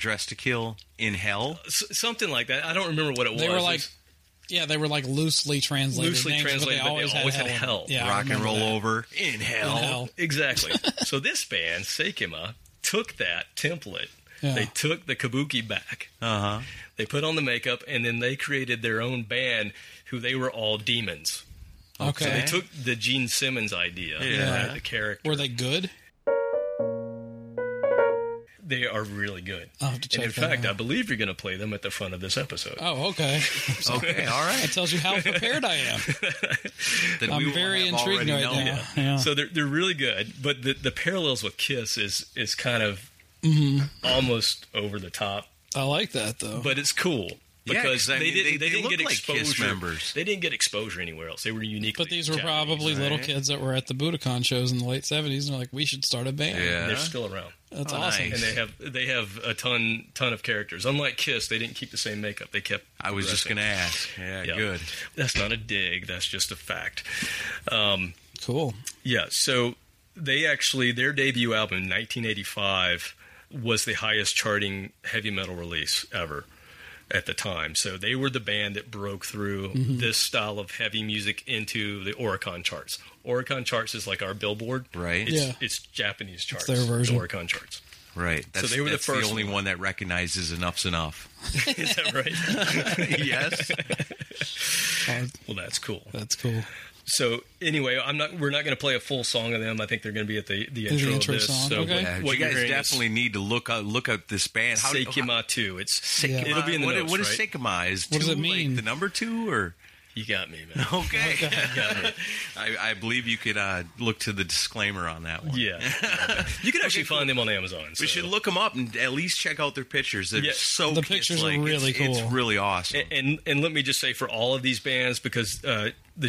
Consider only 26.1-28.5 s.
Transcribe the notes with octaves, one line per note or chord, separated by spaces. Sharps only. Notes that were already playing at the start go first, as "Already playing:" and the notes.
A#4 C#5
B4 D5
A#2 A#4 C#5
B4
C#5
B4
A#4 C#5
A#4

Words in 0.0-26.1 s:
Dress to Kill in Hell. S- something like that. I don't remember what it was. They were like was- Yeah, they were like loosely translated. Loosely names, translated, but they always, always had, had hell. hell. Yeah, Rock and roll that. over in hell. In hell. Exactly. so this band, Seikima, took that template. Yeah. They took the kabuki back. Uh huh. They put on the makeup, and then they created their own band, who they were all demons. Okay. So they took the Gene Simmons idea, Yeah. right, the character. Were they good?